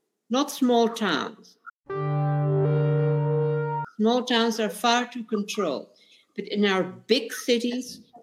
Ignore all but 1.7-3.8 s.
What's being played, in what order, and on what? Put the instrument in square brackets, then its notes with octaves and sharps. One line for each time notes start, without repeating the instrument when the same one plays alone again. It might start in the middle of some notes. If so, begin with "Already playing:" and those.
[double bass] D3 [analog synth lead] G4
[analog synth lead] A#4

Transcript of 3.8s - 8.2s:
Small towns are far too controlled, but in our big cities